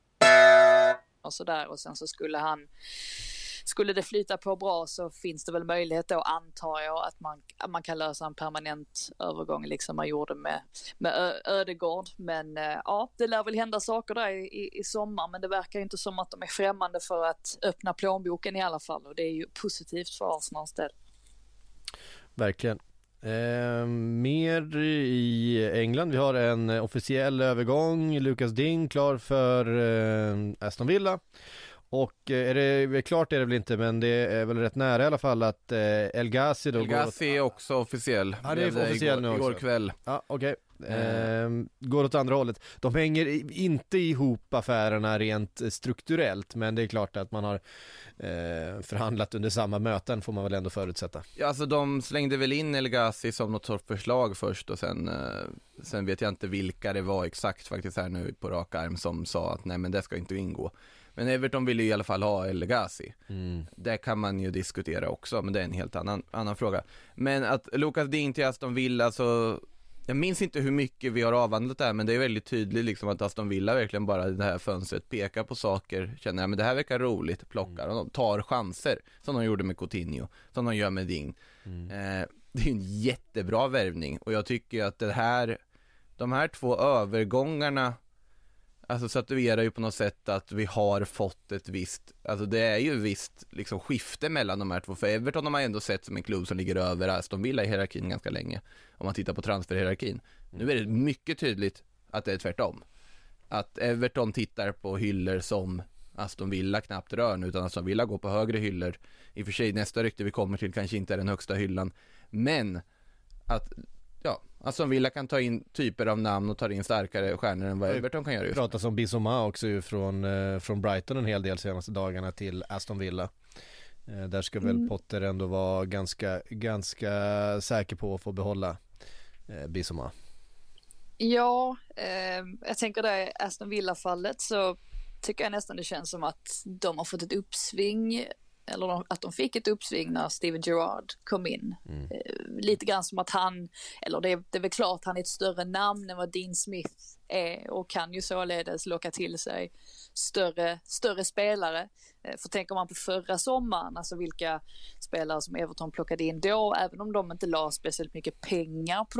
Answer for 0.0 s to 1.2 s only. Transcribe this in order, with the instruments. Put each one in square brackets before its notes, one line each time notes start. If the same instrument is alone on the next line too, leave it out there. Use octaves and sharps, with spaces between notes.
[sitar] B2 E5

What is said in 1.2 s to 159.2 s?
och sådär och sen så skulle han skulle det flyta på bra så finns det väl möjlighet då antar jag att man, att man kan lösa en permanent övergång liksom man gjorde med, med Ö- Ödegård. Men eh, ja, det lär väl hända saker där i, i, i sommar men det verkar ju inte som att de är främmande för att öppna plånboken i alla fall och det är ju positivt för Arsenals del. Verkligen. Eh, mer i England. Vi har en officiell övergång. Lucas Ding klar för eh, Aston Villa. Och eh, är det, klart är det väl inte men det är väl rätt nära i alla fall att eh, El Ghazi då El Ghazi är också officiell. Ja, det är officiell igår, nu också. Igår kväll. Ja, okej. Ehm, går åt andra hållet. De hänger inte ihop affärerna rent eh, strukturellt men det är klart att man har eh, förhandlat under samma möten får man väl ändå förutsätta. Ja, alltså de slängde väl in El Ghazi som något sorts förslag först och sen, eh, sen vet jag inte vilka det var exakt faktiskt här nu på rak arm som sa att nej men det ska inte ingå. Men Everton ville ju i alla fall ha El Ghazi. Det kan man ju diskutera också, men det är en helt annan, annan fråga. Men att Lucas Digne till Aston Villa så jag minns inte hur mycket vi har avhandlat det här, men det är väldigt tydligt liksom att Aston Villa verkligen bara i det här fönstret pekar på saker, känner att det här verkar roligt, plockar och de tar chanser, som de gjorde med Coutinho, som de gör med Ding. Eh, det är en jättebra värvning och jag tycker att det här, de här två övergångarna Alltså statuerar ju på något sätt att vi har fått ett visst, alltså det är ju ett visst liksom skifte mellan de här två, för Everton har man ändå sett som en klubb som ligger över Aston Villa i hierarkin ganska länge, om man tittar på transferhierarkin. Nu är det mycket tydligt att det är tvärtom. Att Everton tittar på hyllor som Aston Villa knappt rör nu, utan Aston Villa går på högre hyllor. I och för sig, nästa rykte vi kommer till kanske inte är den högsta hyllan, men att Ja, Aston Villa kan ta in typer av namn och tar in starkare stjärnor än vad Everton kan göra Det just nu. pratas om Bissoma också ju från, eh, från Brighton en hel del senaste dagarna till Aston Villa. Eh, där ska väl Potter ändå vara ganska, ganska säker på att få behålla eh, Bissoma. Ja, eh, jag tänker där i Aston Villa-fallet så tycker jag nästan det känns som att de har fått ett uppsving eller att de fick ett uppsving när Steven Gerrard kom in. Eh, lite grann som att han, eller det, det är väl klart han är ett större namn än vad Dean Smith är och kan ju således locka till sig större, större spelare. Eh, för tänker man på förra sommaren, alltså vilka spelare som Everton plockade in då, även om de inte la speciellt mycket pengar på